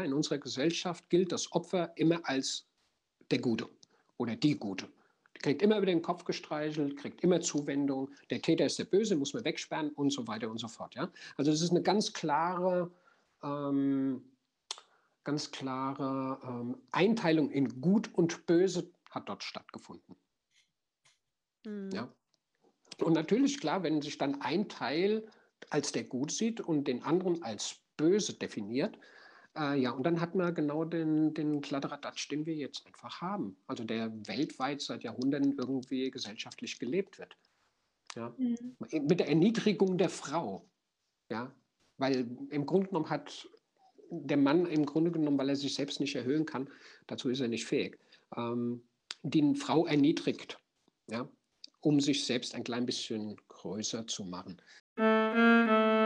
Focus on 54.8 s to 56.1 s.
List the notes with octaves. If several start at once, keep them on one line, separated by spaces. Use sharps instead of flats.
A3
A#3
A3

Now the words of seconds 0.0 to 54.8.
In unserer Gesellschaft gilt das Opfer immer als der Gute oder die Gute kriegt immer über den Kopf gestreichelt, kriegt immer Zuwendung. Der Täter ist der Böse, muss man wegsperren und so weiter und so fort. Ja? Also es ist eine ganz klare, ähm, ganz klare ähm, Einteilung in Gut und Böse hat dort stattgefunden. Mhm. Ja? Und natürlich, klar, wenn sich dann ein Teil als der Gut sieht und den anderen als böse definiert, äh, ja, und dann hat man genau den, den Kladderadatsch, den wir jetzt einfach haben. Also der weltweit seit Jahrhunderten irgendwie gesellschaftlich gelebt wird. Ja? Mhm. Mit der Erniedrigung der Frau. Ja? Weil im Grunde genommen hat der Mann im Grunde genommen, weil er sich selbst nicht erhöhen kann, dazu ist er nicht fähig, ähm, die Frau erniedrigt, ja? Um sich selbst ein klein bisschen größer zu machen